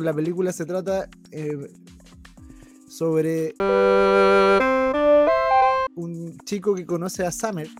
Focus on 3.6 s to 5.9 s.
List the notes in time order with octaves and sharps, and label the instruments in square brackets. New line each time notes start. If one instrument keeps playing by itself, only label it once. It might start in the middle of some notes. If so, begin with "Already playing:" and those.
Already playing: [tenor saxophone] G3
[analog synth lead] B4
[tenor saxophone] C4 [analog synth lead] C5
[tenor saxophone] D4 [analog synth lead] D5
[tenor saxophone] C5 [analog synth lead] E5
[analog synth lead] G5
[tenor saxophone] C5